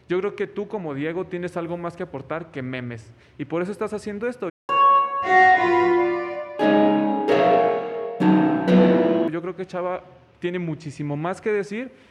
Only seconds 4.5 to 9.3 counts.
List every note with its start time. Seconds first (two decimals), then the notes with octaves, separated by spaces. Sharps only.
4.69 C#5
5.24 F#4 F5
5.57 F4 B4
5.98 D5
6.59 G#3 C#4 D#4 G#4
7.28 G#4 A#4 C#5 D5 E5 F5
8.20 F#3 C#4 D#4 A5
8.68 A3 B3 E4 F4 B4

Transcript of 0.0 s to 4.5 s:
Yo creo que tú como Diego tienes algo más que aportar que memes. Y por eso estás haciendo esto.